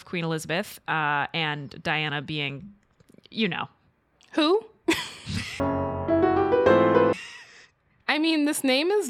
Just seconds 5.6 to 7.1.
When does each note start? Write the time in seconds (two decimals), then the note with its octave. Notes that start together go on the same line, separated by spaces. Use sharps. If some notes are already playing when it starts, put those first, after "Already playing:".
Already playing: F#1 F2 C#3 C#4
6.08 E4
6.22 F#4
6.36 G4
6.52 B4
6.66 G#2 E3 A3 C4 F4 C5
6.95 B4